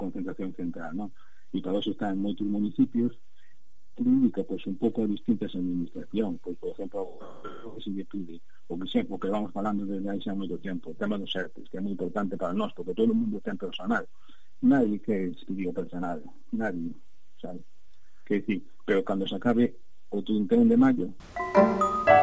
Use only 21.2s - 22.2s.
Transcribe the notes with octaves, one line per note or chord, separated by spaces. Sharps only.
F#4 F5
A2 G3 D4 F4 F#4
D#6
G#4 D5 E5 F#5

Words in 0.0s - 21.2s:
concentración central, non? E para hoxe está en moitos municipios, pública pois un pouco a distintas administración, pois por exemplo o que se lle pide o que sea, que vamos falando desde hai xa moito tempo o tema dos ERTES que é moi importante para nós porque todo o mundo ten personal. Nadie que estudia personal nadie sabe? Que decir pero cando se acabe o 31 de maio